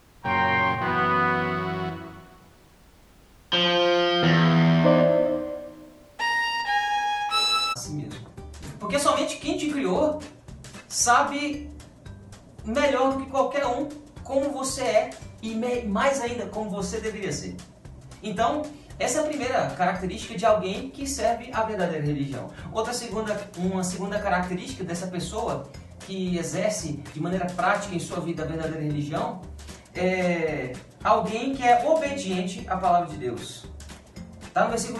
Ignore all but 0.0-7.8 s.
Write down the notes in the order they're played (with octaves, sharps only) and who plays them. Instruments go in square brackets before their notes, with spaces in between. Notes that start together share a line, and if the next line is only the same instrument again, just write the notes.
[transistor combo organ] F#2 A#2 C#3 [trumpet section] G5 A#5 C6
[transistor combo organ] F#2 E3 F#4 [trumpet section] B3
[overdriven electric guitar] F3
[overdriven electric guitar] E2 [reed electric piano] E3
[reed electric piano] D#4 C5 D5
[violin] A#5
G#5
E6